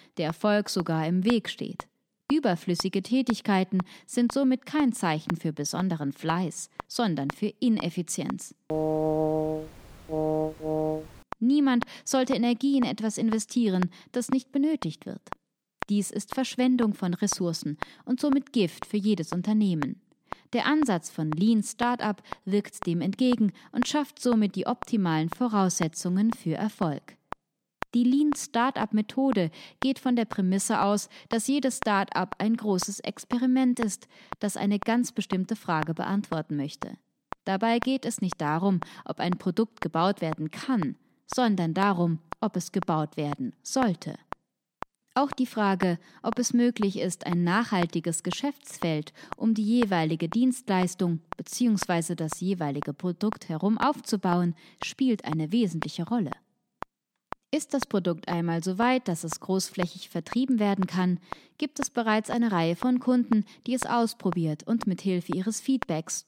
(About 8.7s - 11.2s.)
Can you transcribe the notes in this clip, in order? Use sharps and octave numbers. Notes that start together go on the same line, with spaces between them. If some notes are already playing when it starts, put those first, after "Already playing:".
Already playing: D#3
D#3
D#3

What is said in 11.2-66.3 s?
Niemand sollte Energie in etwas investieren, das nicht benötigt wird. Dies ist Verschwendung von Ressourcen und somit Gift für jedes Unternehmen. Der Ansatz von Lean Startup wirkt dem entgegen und schafft somit die optimalen Voraussetzungen für Erfolg. Die Lean Startup Methode geht von der Prämisse aus, dass jedes Startup ein großes Experiment ist, das eine ganz bestimmte Frage beantworten möchte. Dabei geht es nicht darum, ob ein Produkt gebaut werden kann, sondern darum, ob es gebaut werden sollte. Auch die Frage, ob es möglich ist, ein nachhaltiges Geschäftsfeld um die jeweilige Dienstleistung bzw. das jeweilige Produkt herum aufzubauen, spielt eine wesentliche Rolle. Ist das Produkt einmal so weit, dass es großflächig vertrieben werden kann, gibt es bereits eine Reihe von Kunden, die es ausprobiert und mit Hilfe ihres Feedbacks